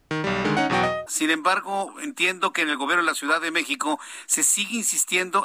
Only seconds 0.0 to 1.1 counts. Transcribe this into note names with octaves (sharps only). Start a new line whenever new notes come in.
D#3
B1 G3
D3 D#3 G#3
C#4 D#4 F#5
E2 B2 F#3 F#4 G5
D#5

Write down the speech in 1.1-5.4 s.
Sin embargo, entiendo que en el gobierno de la Ciudad de México se sigue insistiendo